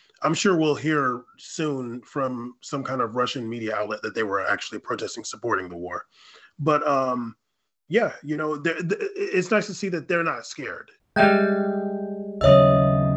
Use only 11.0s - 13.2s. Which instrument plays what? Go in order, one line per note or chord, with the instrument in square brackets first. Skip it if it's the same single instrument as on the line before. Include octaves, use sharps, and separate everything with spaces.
[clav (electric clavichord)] G3 G#3 [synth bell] E5 G5 G6
[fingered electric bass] D#2 C#3 F#3 [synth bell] C#5 E6 [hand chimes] D#5 E5 D#6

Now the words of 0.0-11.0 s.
I'm sure we'll hear soon from some kind of Russian media outlet that they were actually protesting, supporting the war. But um, yeah, you know, it's nice to see that they're not scared.